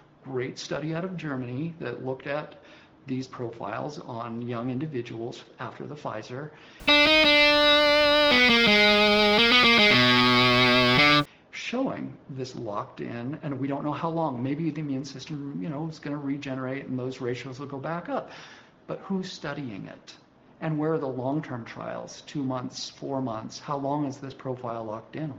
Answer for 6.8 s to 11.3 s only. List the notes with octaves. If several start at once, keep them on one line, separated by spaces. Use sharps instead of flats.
D4
D#4
D4
B3
A#3
G#3
A#3
B3
A#3
G#3
B2
D3